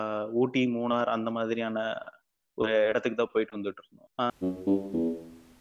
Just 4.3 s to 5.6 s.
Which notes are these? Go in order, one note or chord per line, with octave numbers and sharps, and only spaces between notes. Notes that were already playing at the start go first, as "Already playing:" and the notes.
F#2
G2
E2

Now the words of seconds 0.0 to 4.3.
ஊட்டி மூணார் அந்த மாதிரியான ஒரு இடத்துக்கு தான் போயிட்டு வந்துட்டு இருந்தோம்.